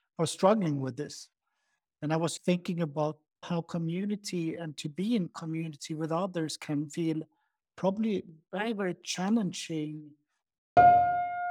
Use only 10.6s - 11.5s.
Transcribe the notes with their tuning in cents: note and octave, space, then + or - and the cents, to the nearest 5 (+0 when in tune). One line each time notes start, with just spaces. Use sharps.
F5 +25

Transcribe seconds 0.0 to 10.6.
are struggling with this. And I was thinking about how community and to be in community with others can feel probably very, very challenging